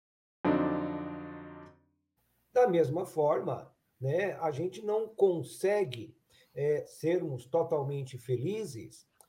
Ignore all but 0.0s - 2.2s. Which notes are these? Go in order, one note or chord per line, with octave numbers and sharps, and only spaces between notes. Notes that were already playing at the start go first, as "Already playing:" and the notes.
F2 D3 F#3 C4 D4 D#4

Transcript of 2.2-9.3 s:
Da mesma forma, né, a gente não consegue é, sermos totalmente felizes